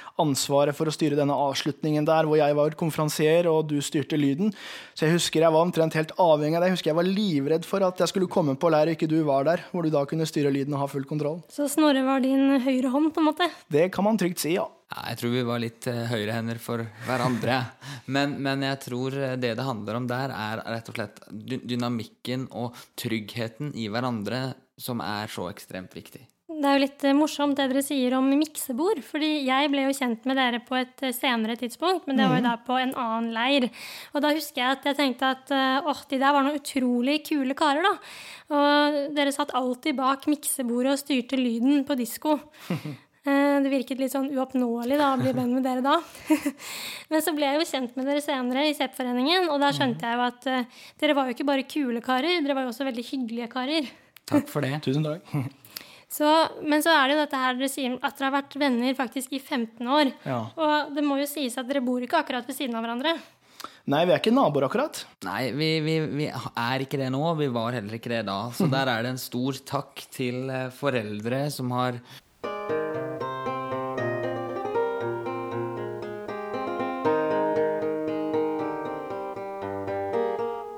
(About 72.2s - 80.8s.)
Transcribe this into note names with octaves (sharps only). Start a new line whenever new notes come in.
G#3 D5
D#3
C3
C3 C5
C4
C3
A#2 D#5
C4
D5
C4
G4
G#4
G3 A#4
A#2
C4
A#2
G#3
G#3
G#3 G4
C4
F4
C4
D#3 D#4
G#3
D#3
D#3
G#3
D#3
D3 G4
C4
G3
G3
G2
G3
A#3 G#4
A#3